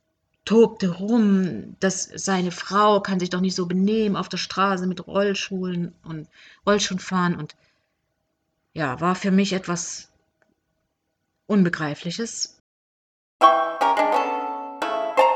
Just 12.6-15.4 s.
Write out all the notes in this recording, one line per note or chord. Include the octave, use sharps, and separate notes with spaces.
E3 E4 G5 C#6
C#4 G4 A#4
G#3 D4
B3 C#4 A4
C#3 A3 E4
C5 A5 A#5